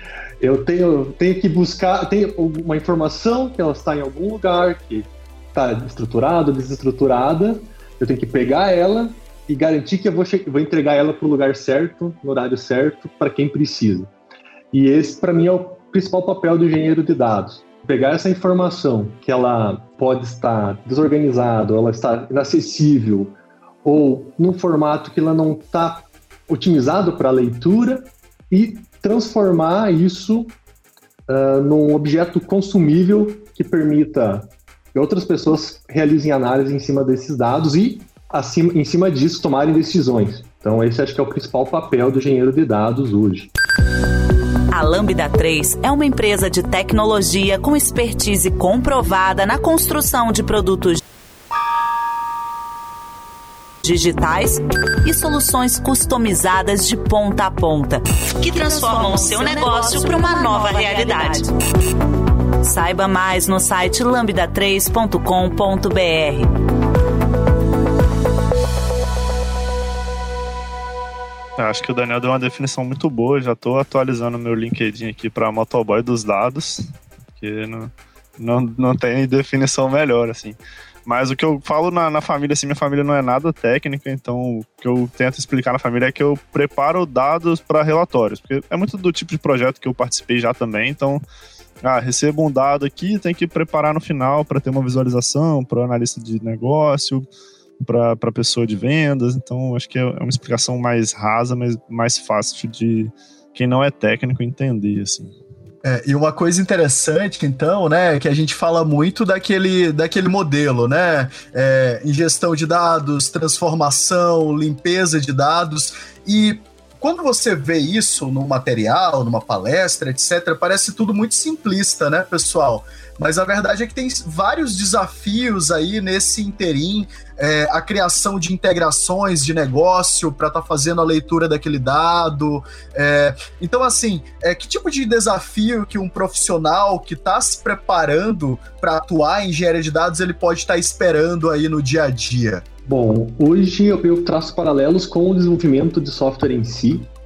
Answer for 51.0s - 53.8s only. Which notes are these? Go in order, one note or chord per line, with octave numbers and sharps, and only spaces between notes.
A#5 D6 D#6 G#6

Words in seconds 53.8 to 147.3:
digitais e soluções customizadas de ponta a ponta, que transformam o seu negócio para uma nova realidade. Saiba mais no site lambda3.com.br. Acho que o Daniel deu uma definição muito boa. Já estou atualizando meu LinkedIn aqui para motoboy dos dados porque não, não, não tem definição melhor, assim. Mas o que eu falo na, na, família, assim, minha família não é nada técnica, então o que eu tento explicar na família é que eu preparo dados para relatórios, porque é muito do tipo de projeto que eu participei já também, então, ah, recebo um dado aqui, tem que preparar no final para ter uma visualização, para o analista de negócio, para a pessoa de vendas, então acho que é uma explicação mais rasa, mas mais fácil de quem não é técnico entender, assim. É, e uma coisa interessante, então, né, é que a gente fala muito daquele, daquele modelo, né? É, ingestão de dados, transformação, limpeza de dados. E quando você vê isso no material, numa palestra, etc., parece tudo muito simplista, né, pessoal? Mas a verdade é que tem vários desafios aí nesse interim, é, a criação de integrações de negócio para estar tá fazendo a leitura daquele dado. É, então, assim, é, que tipo de desafio que um profissional que está se preparando para atuar em engenharia de dados ele pode estar tá esperando aí no dia a dia? Bom, hoje eu traço paralelos com o desenvolvimento de software em si,